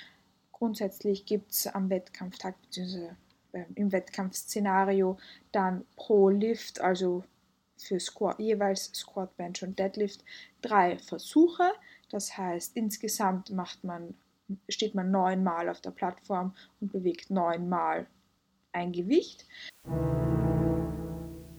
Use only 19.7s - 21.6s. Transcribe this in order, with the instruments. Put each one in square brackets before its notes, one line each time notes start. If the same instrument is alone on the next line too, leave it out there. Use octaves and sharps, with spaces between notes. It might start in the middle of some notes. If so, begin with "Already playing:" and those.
[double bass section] F1 D2 D#3 E3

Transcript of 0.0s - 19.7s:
Grundsätzlich gibt es am Wettkampftag bzw. im Wettkampfszenario dann pro Lift, also für Squat, jeweils Squat, Bench und Deadlift drei Versuche. Das heißt, insgesamt macht man, steht man neunmal auf der Plattform und bewegt neunmal ein Gewicht.